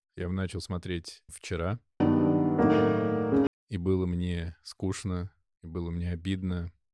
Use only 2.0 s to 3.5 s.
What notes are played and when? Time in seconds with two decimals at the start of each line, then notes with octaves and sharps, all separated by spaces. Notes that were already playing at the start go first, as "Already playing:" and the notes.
Already playing: G2 D#3 F#3 B3 D4
2.58 A2 F#3 A#3 D#4
3.32 C#3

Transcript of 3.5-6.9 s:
и было мне скучно, и было мне обидно.